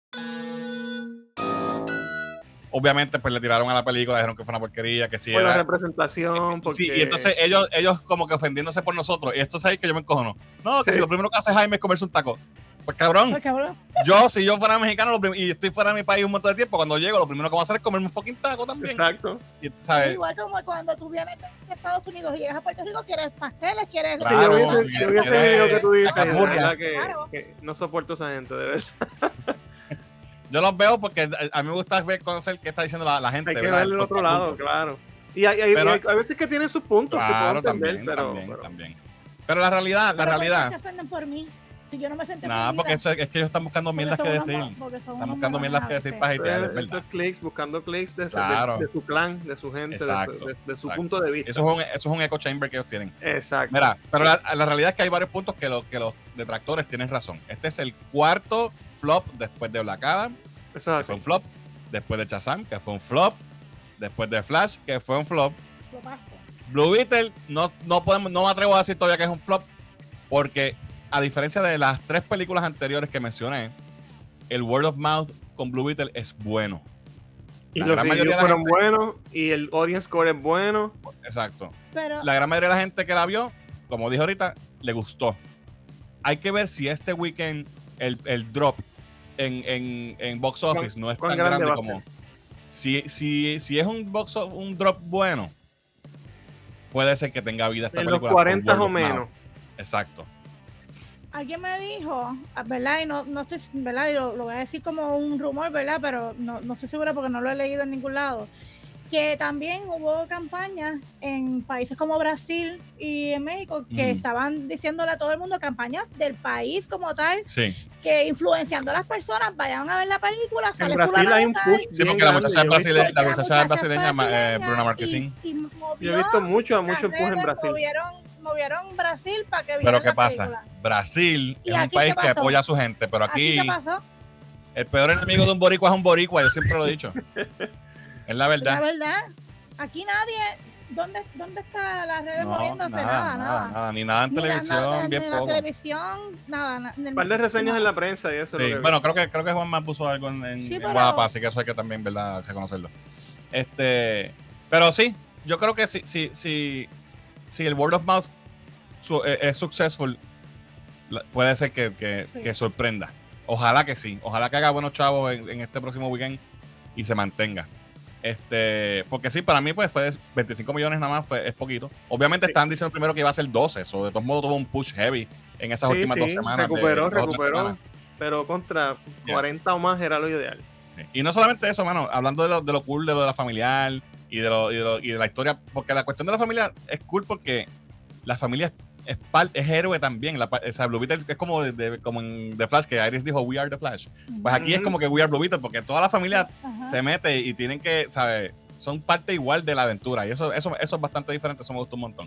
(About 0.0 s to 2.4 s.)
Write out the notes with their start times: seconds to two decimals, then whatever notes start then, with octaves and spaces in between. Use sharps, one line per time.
0.14 A#3 B4 G#5
1.38 A1 G2 A#3 D#4 D#6
1.89 D#2 E5 F#6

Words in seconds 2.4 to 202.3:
Obviamente, pues le tiraron a la película, dijeron que fue una porquería, que sí por la era. representación porque Sí, y entonces ellos, ellos como que ofendiéndose por nosotros. Y esto es ahí que yo me encojono. No, que Sí. si lo primero que hace Jaime es comerse un taco. Pues cabrón, Ay, cabrón. yo si yo fuera mexicano lo y estoy fuera de mi país un montón de tiempo, cuando llego lo primero que voy a hacer es comerme un fucking taco también. exacto Y, ¿sabes? Igual como cuando tú vienes de Estados Unidos y llegas a Puerto Rico, quieres pasteles, quieres. Claro, yo vi ese- que- que- video que tú dices, que, Claro. que no soporto a esa gente, de verdad. Yo los veo porque a- a mí me gusta ver, conocer qué está diciendo la, la gente. Hay que ¿verdad? ver el otro lado, claro. Y hay, hay- Pero- hay- hay veces que tienen sus puntos que Claro, puedo entender, también, pero, también, pero- también. Pero la realidad, la Pero ¿por qué realidad. se ofenden por mí? Si yo no me senté Nada, porque eso- es que ellos están buscando mierdas que decir. Están buscando mierdas que decir para hatear, es Estos verdad. clics, buscando clics de, su- Claro. de- de su clan, de su gente, de su- Exacto, de, de su exacto. punto de vista. Eso es, un, eso es un echo chamber que ellos tienen. Exacto. Mira, pero la, la realidad es que hay varios puntos que, los que los detractores tienen razón. Este es el cuarto flop después de Black Adam, Eso que fue un flop. Después de Shazam, que fue un flop. Después de Flash, que fue un flop. Lo. Blue Beetle, no, no, podemos, no me atrevo a decir todavía que es un flop, porque a diferencia de las tres películas anteriores que mencioné, el word of mouth con Blue Beetle es bueno. Y la los gran mayoría reviews de la fueron gente- buenos y el audience score es bueno. Exacto. Pero La gran mayoría de la gente que la vio, como dije ahorita, le gustó. Hay que ver si este weekend el, el drop en, en, en box office no es tan grande como. Si, si, si es un box of- un drop bueno, puede ser que tenga vida esta En los película. por 40 word o mouth. menos. Exacto. Alguien me dijo, ah, ¿verdad? Y no, no estoy, ¿verdad? Y lo, lo voy a decir como un rumor, ¿verdad? Pero no, no estoy segura porque no lo he leído en ningún lado. Que también hubo campañas en países como Brasil y en México que Mm. estaban diciéndole a todo el mundo campañas del país como tal, Sí. que influenciando a las personas vayan a ver la película, En sale Brasil fulano hay un push Sí, porque la muchacha yo he visto- brasileña, la muchacha muchacha brasileña, eh, brasileña Bruna y- Marquezine. y movió Yo he visto mucho, las mucho empuje en Brasil. Movieron, movieron Brasil para que Pero ¿qué la pasa? película. Brasil ¿Y es un país que apoya a su gente, pero ¿Aquí aquí qué pasó? El peor enemigo de un boricua es un boricua, yo siempre lo he dicho. Es la verdad. La verdad, aquí nadie. ¿Dónde, dónde está las redes No, moviéndose? nada, Nada, nada, nada. Ni nada en Ni la- televisión, nada, bien ni la poco. televisión, nada. na- Un par de reseñas en la prensa y eso. es Sí, lo que- bueno, creo que, creo que Juan más puso algo en, en, Sí, en pero- Guadalajara, así que eso hay que también, ¿verdad?, reconocerlo. Este, pero sí, yo creo que si, si, si, si el word of mouth su- eh, es successful, puede ser que, que- Sí. que sorprenda. Ojalá que sí, ojalá que haga buenos chavos en, en este próximo weekend y se mantenga. Este, porque sí, para mí pues fue 25 millones nada más, fue, es poquito. Obviamente Sí. estaban diciendo primero que iba a ser 12, eso de todos modos tuvo un push heavy en esas Sí, últimas dos semanas. Recuperó, recuperó. semanas. Pero contra Ya. 40 o más era lo ideal. Y no solamente eso, mano, hablando de lo, de lo cool de lo de la familiar y de, lo, y, de lo- y de la historia, porque la cuestión de la familia es cool porque la familia es, par- es héroe también. La, o sea, Blue Beetle es como, de, de- como en The Flash, que Iris dijo, We are the Flash. Pues aquí es como que We are Blue Beetle, porque toda la familia Ajá. se mete y tienen que, ¿sabes? Son parte igual de la aventura. Y eso, eso, eso es bastante diferente, eso me gustó un montón.